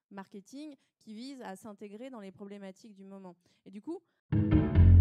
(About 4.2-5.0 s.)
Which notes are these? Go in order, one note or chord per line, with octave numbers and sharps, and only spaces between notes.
G#2 E3
D2 D#4
F1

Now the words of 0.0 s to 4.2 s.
marketing qui vise à s'intégrer dans les problématiques du moment. Et du coup,